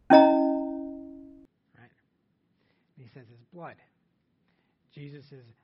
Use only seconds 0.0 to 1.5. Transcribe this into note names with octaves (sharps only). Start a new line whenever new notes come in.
C#4 E4 D#5 A#5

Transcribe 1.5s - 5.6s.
right? And he says his blood. Jesus'